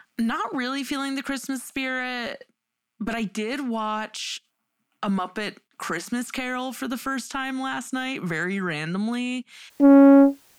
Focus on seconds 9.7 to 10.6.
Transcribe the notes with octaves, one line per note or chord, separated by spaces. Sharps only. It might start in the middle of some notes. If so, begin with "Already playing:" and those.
C#4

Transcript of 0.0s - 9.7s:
Not really feeling the Christmas spirit, but I did watch a Muppet Christmas Carol for the first time last night, very randomly.